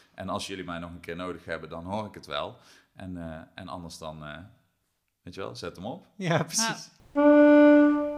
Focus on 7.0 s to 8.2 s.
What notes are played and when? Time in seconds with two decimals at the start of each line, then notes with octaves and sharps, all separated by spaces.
7.17 D4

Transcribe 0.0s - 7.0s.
En als jullie mij nog een keer nodig hebben, dan hoor ik het wel. En, uh, en anders dan, weet je wel, zet hem op. Ja, precies.